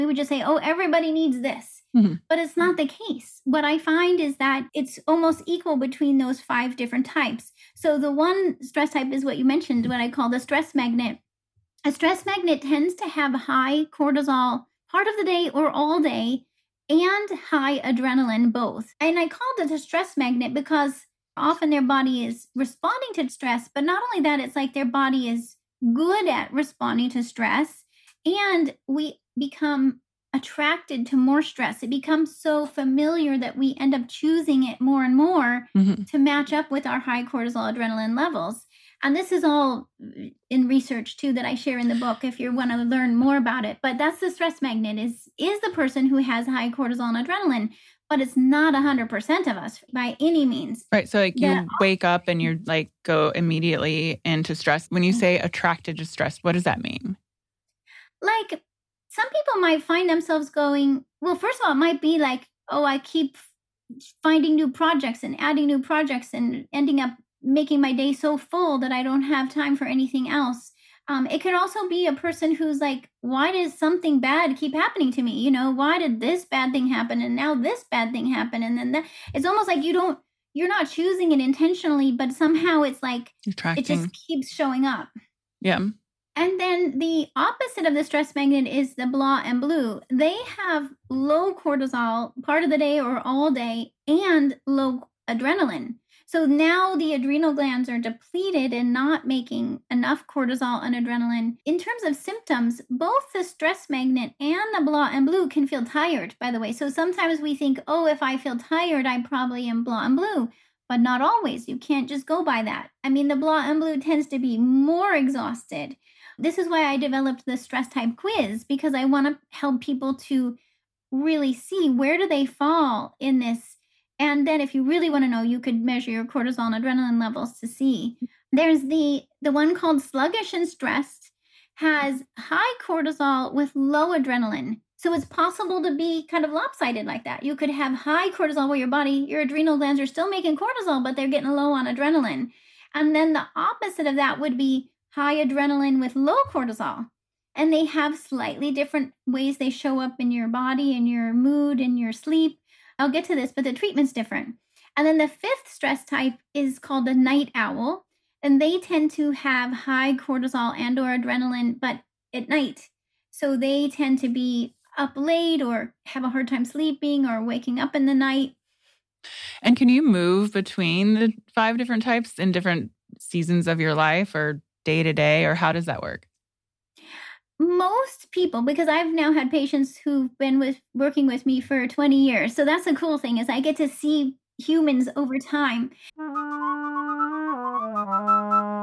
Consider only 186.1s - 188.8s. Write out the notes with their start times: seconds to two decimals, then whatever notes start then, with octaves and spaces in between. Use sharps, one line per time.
186.18 D#4
186.28 C#4
186.35 D4 D#6
186.51 D6
186.60 C6
186.67 C#6
186.83 D6
186.95 C#6
187.07 D#6
187.19 E6
187.31 D#4 D6
187.47 C#6
187.55 B3
187.64 C6
187.73 C#6
187.79 A3 D6
187.93 G#3 D#6
188.05 G3
188.11 E6
188.19 G#3
188.27 E6
188.51 E6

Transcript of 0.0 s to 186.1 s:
We would just say, oh, everybody needs this. Mm-hmm. But it's not the case. What I find is that it's almost equal between those five different types. So the one stress type is what you mentioned, what I call the stress magnet. A stress magnet tends to have high cortisol part of the day or all day and high adrenaline both. And I called it a stress magnet because often their body is responding to stress, but not only that, it's like their body is good at responding to stress and we become attracted to more stress. It becomes so familiar that we end up choosing it more and more mm-hmm. to match up with our high cortisol adrenaline levels. And this is all in research too that I share in the book if you want to learn more about it. But that's the stress magnet is is the person who has high cortisol and adrenaline, but it's not 100% of us by any means. Right. So like you wake up and you're like go immediately into stress. When you say attracted to stress, what does that mean? Like some people might find themselves going, well, first of all, it might be like, oh, I keep finding new projects and adding new projects and ending up making my day so full that I don't have time for anything else. Um, it could also be a person who's like, why does something bad keep happening to me? You know, why did this bad thing happen and now this bad thing happen? And then that, it's almost like you don't, you're not choosing it intentionally, but somehow it's like Attracting. it just keeps showing up. Yeah. And then the opposite of the stress magnet is the blah and blue. They have low cortisol part of the day or all day and low adrenaline. So now the adrenal glands are depleted and not making enough cortisol and adrenaline. In terms of symptoms, both the stress magnet and the blah and blue can feel tired, by the way. So sometimes we think, oh, if I feel tired, I probably am blah and blue. But not always. You can't just go by that. I mean, the blah and blue tends to be more exhausted this is why I developed the stress type quiz because I want to help people to really see where do they fall in this. And then if you really want to know, you could measure your cortisol and adrenaline levels to see. There's the the one called sluggish and stressed has high cortisol with low adrenaline. So it's possible to be kind of lopsided like that. You could have high cortisol where your body, your adrenal glands are still making cortisol, but they're getting low on adrenaline. And then the opposite of that would be high adrenaline with low cortisol. And they have slightly different ways they show up in your body and your mood and your sleep. I'll get to this, but the treatment's different. And then the fifth stress type is called the night owl, and they tend to have high cortisol and or adrenaline but at night. So they tend to be up late or have a hard time sleeping or waking up in the night. And can you move between the five different types in different seasons of your life or day to day, or how does that work? Most people, because I've now had patients who've been with working with me for 20 years. So that's the cool thing is I get to see humans over time.